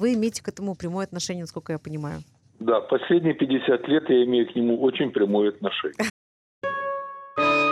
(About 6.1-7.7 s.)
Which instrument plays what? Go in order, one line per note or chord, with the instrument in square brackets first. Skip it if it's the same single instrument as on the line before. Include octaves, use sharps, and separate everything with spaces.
[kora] C#5
[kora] D3 E4 [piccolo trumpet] D#6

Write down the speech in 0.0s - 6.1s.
Вы имеете к этому прямое отношение, насколько я понимаю. Да, последние 50 лет я имею к нему очень прямое отношение.